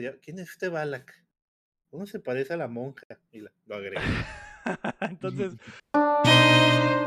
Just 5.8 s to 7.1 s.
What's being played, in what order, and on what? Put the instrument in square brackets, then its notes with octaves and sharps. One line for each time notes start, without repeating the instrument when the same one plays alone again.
[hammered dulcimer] D4
[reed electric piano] B2 [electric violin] D#4 C5 [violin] D#5